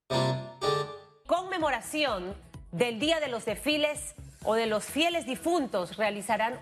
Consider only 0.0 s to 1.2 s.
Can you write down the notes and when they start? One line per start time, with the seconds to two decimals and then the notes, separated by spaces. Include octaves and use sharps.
0.10 C3 G3 A#3 D4 F4
0.62 D3 G#3 D4 G4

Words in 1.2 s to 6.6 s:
conmemoración del Día de los Desfiles o de los fieles difuntos, realizarán